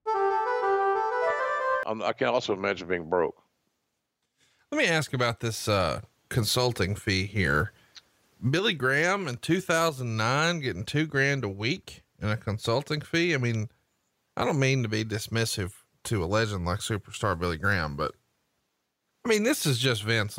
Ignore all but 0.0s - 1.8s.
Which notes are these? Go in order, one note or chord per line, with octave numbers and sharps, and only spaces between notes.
A4
G4
A4
B4
G4
G4
A4
B4
E5
D5
C5
D5
C5